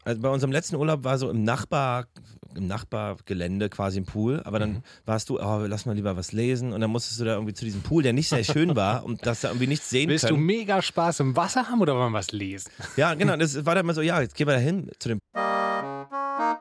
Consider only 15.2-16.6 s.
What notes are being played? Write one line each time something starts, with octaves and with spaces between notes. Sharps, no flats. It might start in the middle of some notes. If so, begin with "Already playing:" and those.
G3 A#3 D#5
C#3
C#4
A#3 D#4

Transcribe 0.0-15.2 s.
Also bei unserem letzten Urlaub war so im Nachbar, im Nachbargelände quasi im Pool, aber Mhm. dann warst du, oh, lass mal lieber was lesen und dann musstest du da irgendwie zu diesem Pool, der nicht sehr schön war und dass da irgendwie nichts sehen Willst du können. mega Spaß im Wasser haben oder wollen wir was lesen? Ja, genau, das war dann mal so, ja, jetzt gehen wir da hin zu dem